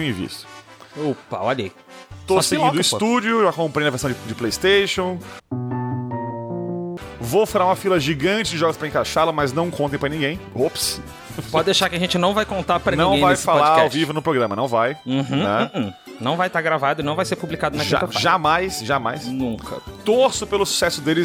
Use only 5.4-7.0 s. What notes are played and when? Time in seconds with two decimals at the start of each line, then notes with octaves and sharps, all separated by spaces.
5.51 B2
5.71 B2 A5
5.92 B2
6.11 A#2 A#5
6.30 A#2
6.50 F3
6.68 F3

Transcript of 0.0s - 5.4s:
eu invisto. Opa, olha aí. Tô Só se seguindo o estúdio, já comprei na versão de, de PlayStation.